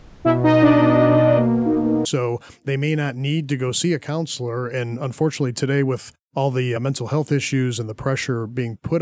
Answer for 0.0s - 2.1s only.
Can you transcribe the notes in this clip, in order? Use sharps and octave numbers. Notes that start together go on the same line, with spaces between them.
B2 E4 E5
D#4 D#5
B2
D4 D5
B2
B2
A#3
D#4